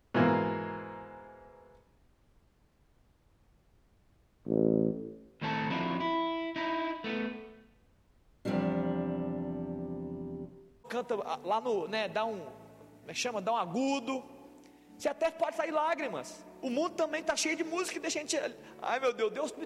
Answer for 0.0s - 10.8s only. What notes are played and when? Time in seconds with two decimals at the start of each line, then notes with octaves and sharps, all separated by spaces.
0.14 G#2 B2 E3 A#3
4.47 A1
5.41 A2 D#3 A3 C4 G#5 A5
5.70 F3 C4 D4 E4 F#4
6.00 E4
6.56 D#4 E4
7.04 A3 B3
8.45 E2 C3 E3 F3 G3 D4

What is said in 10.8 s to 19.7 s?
canta lá no, né, dá um, é chama, dá um agudo, você até pode sair lágrimas. O mundo também está cheio de música que deixa a gente, ai meu Deus, Deus me